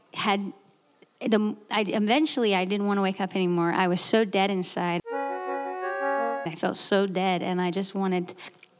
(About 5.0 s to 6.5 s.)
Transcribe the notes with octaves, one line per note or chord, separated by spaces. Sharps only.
A#4
C#4 B4
F#4
C#4 B4
F#4
G4 C#5
C#4
A#3